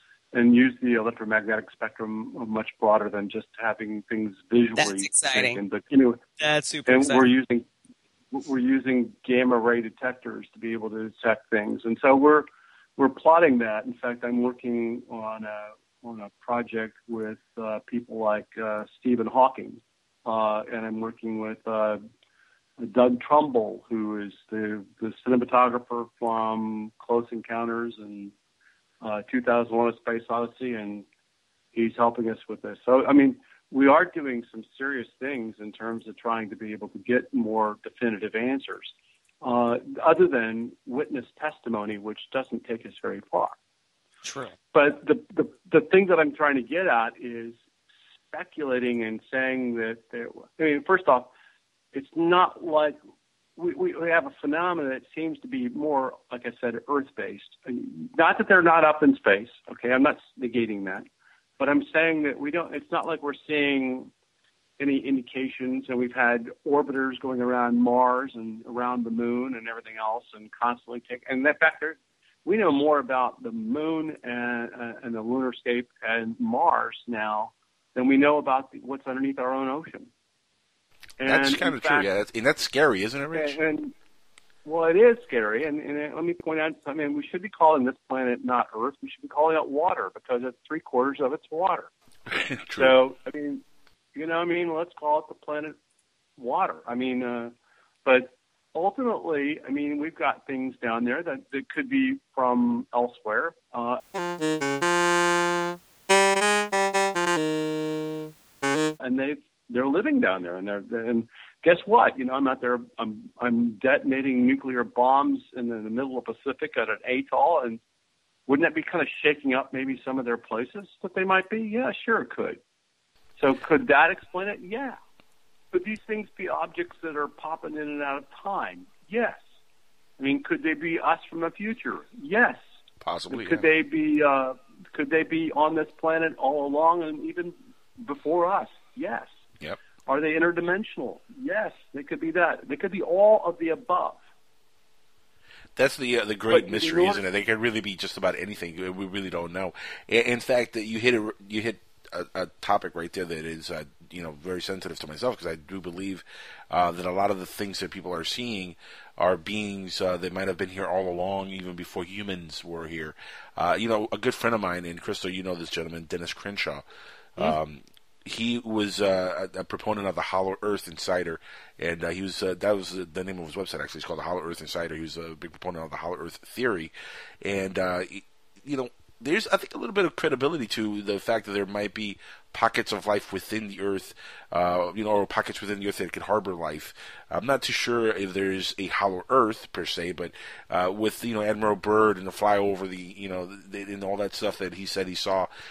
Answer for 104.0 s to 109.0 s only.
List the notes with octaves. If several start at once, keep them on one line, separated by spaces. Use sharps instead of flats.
G3
F3
D#3
C#3
F3
G3
G3
G#3
G3
G3
F3
F3
D#3
C#3
D#3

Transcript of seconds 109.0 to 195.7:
and they've they're living down there, and they're and guess what? You know, I'm out there. I'm I'm detonating nuclear bombs in the, the middle of the Pacific at an atoll, and wouldn't that be kind of shaking up maybe some of their places that they might be? Yeah, sure it could. So could that explain it? Yeah. Could these things be objects that are popping in and out of time? Yes. I mean, could they be us from the future? Yes. Possibly. Could yeah. they be? Uh, could they be on this planet all along and even before us? Yes. Are they interdimensional? Yes, they could be that. They could be all of the above. That's the uh, the great But mystery, you know isn't it? They could really be just about anything. We really don't know. In in fact, that you hit a, you hit a, a topic right there that is uh, you know very sensitive to myself because I do believe uh, that a lot of the things that people are seeing are beings uh, that might have been here all along, even before humans were here. Uh, you know, a good friend of mine, and Crystal, you know this gentleman, Dennis Crenshaw. Um, he was uh, a, a proponent of the Hollow Earth Insider, and uh, he was uh, that was the name of his website. Actually, it's called the Hollow Earth Insider. He was a big proponent of the Hollow Earth theory, and uh, he- you know, there's I think a little bit of credibility to the fact that there might be pockets of life within the Earth, uh, you know, or pockets within the Earth that could harbor life. I'm not too sure if there's a Hollow Earth per se, but uh, with you know Admiral Byrd and the flyover, the you know, the, and all that stuff that he said he saw.